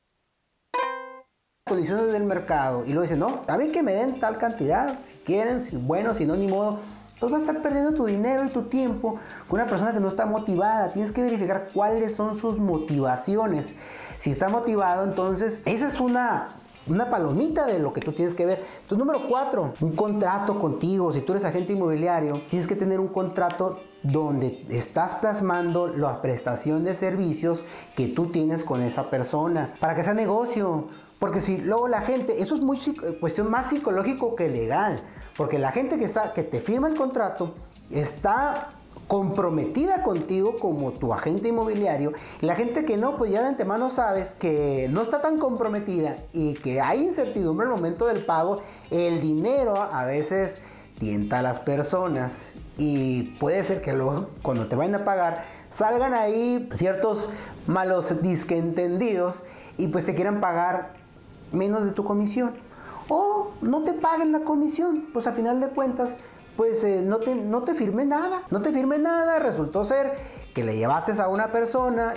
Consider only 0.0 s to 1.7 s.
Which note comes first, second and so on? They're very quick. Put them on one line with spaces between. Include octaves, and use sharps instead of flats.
B4 C5 C4